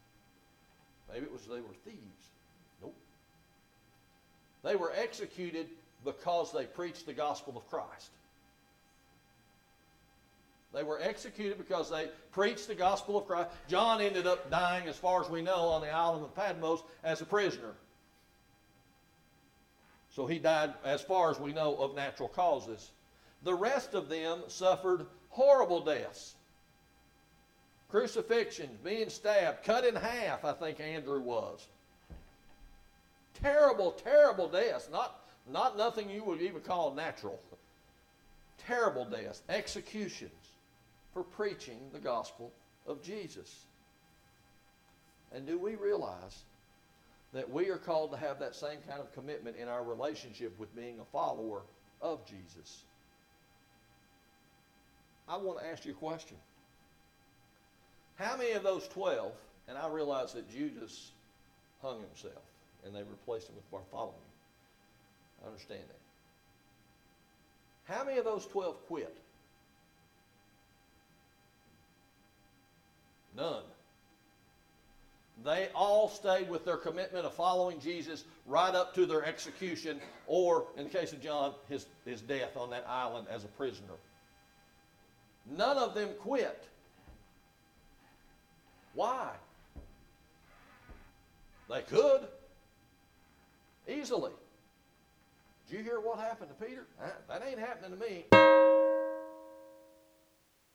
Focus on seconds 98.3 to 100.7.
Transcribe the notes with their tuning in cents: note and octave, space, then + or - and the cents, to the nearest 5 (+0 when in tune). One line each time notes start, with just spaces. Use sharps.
D#4 +35 C#5 -40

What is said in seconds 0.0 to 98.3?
Maybe it was they were thieves. Nope. They were executed because they preached the gospel of Christ. They were executed because they preached the gospel of Christ. John ended up dying, as far as we know, on the island of Patmos as a prisoner. So he died, as far as we know, of natural causes. The rest of them suffered horrible deaths crucifixions, being stabbed, cut in half, I think Andrew was. Terrible, terrible deaths. Not, not nothing you would even call natural. Terrible deaths, executions for preaching the gospel of Jesus. And do we realize that we are called to have that same kind of commitment in our relationship with being a follower of Jesus? I want to ask you a question. How many of those 12, and I realize that Judas hung himself and they replaced him with Bartholomew. I understand that. How many of those 12 quit? None. They all stayed with their commitment of following Jesus right up to their execution, or in the case of John, his, his death on that island as a prisoner. None of them quit. Why? They could. Easily. Did you hear what happened to Peter? That ain't happening to me.